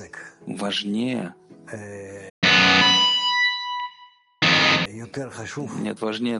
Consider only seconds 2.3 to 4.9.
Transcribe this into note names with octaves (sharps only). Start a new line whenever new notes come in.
F#2 B3
B5
F2 D#3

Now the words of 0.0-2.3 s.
важнее,